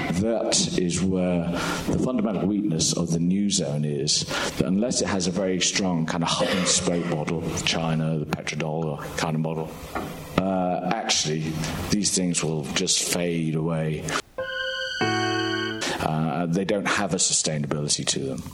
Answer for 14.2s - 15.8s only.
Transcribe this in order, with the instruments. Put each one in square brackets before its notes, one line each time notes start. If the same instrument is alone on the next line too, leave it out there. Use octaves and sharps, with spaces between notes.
[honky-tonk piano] C5 [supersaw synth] F#6 G6
[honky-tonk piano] A2 [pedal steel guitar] F#4